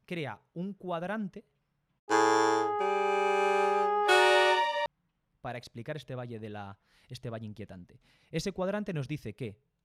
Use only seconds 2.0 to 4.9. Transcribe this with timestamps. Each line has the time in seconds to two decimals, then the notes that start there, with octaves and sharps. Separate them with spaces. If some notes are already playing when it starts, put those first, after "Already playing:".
2.11 A2 G#4
2.80 G3
4.09 F#4 D5 A#5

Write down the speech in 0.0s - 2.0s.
Crea un cuadrante.